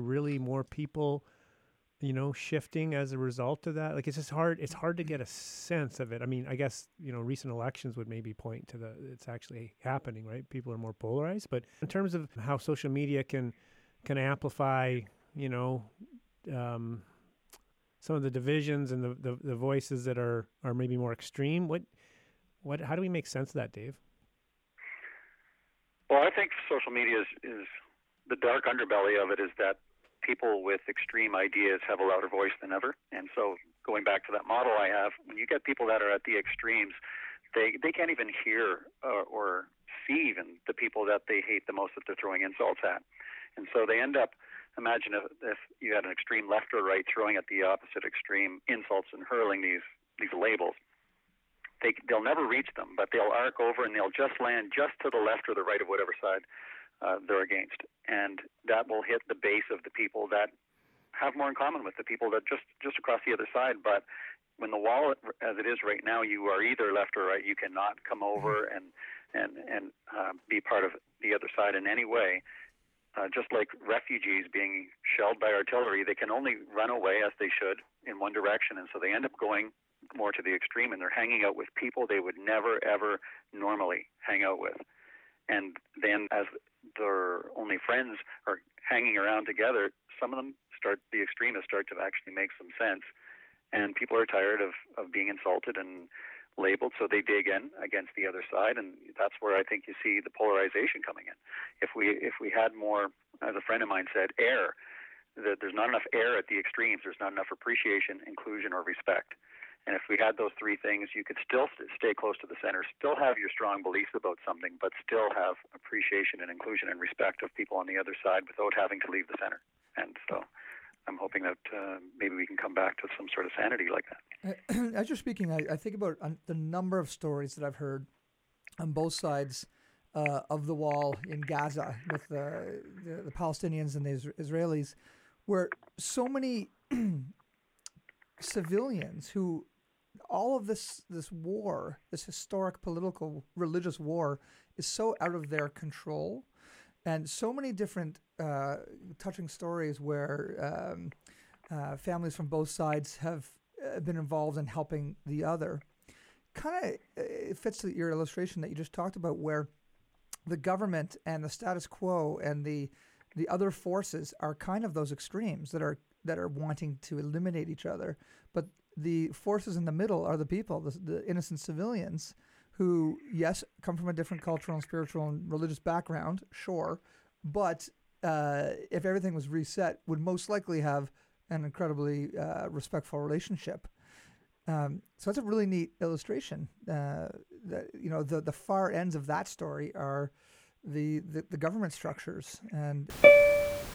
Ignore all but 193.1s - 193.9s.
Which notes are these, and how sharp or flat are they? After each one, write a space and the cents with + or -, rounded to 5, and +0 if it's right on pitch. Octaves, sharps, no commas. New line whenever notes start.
D5 -20